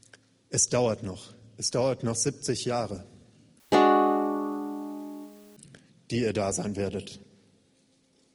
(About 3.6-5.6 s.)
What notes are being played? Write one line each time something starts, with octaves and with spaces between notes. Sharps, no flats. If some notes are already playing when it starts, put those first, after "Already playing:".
G#3 D4 F#4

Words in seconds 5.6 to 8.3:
die ihr da sein werdet.